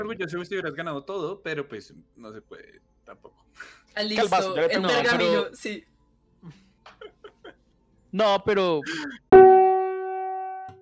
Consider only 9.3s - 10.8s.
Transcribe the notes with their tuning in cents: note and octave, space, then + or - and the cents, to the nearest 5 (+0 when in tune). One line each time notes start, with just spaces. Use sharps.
F#4 +35